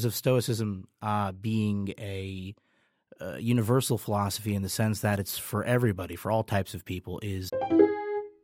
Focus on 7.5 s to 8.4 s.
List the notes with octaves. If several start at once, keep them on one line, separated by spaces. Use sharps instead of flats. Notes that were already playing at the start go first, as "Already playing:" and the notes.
C5
G5
E4
G#4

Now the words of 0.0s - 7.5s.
of Stoicism uh, being a, a, universal philosophy in the sense that it's for everybody, for all types of people, is